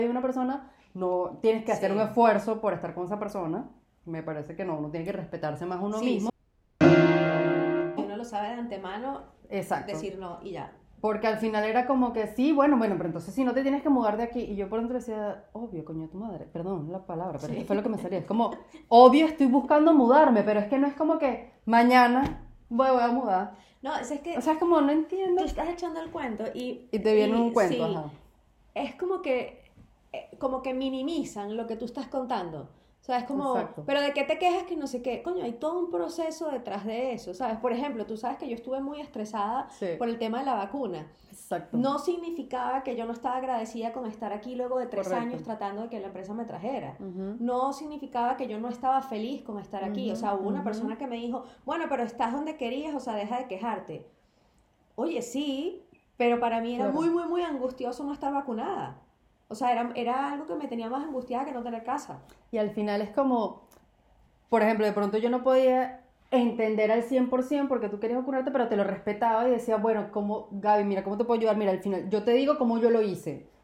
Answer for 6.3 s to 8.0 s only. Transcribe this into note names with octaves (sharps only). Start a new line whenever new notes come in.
D#3 E3 C#4 F4